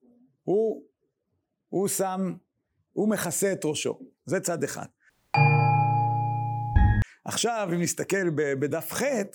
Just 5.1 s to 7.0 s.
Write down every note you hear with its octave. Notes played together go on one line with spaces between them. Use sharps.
A#2 D3 G#5
G#2 G#5 A#6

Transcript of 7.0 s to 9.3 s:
עכשיו אם נסתכל בדף ח'